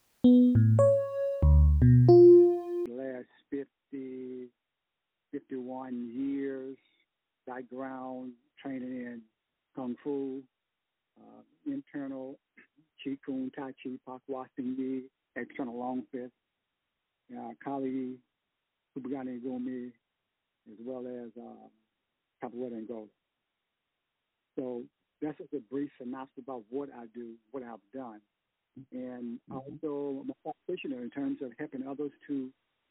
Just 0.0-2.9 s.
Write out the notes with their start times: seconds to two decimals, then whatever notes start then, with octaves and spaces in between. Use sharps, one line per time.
0.24 B3
0.55 A2
0.79 C#5
1.43 D2
1.82 B2
2.09 F4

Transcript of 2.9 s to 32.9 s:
the last 50, 51 years, background training in Kung Fu, uh, internal Qi Kung, Tai Chi, Pak Hua Yi, external Long Fist, uh, Kali Kupagani Gumi, as well as uh, Capoeira Angola. So that's just a brief synopsis about what I do, what I've done. And also I'm a practitioner in terms of helping others to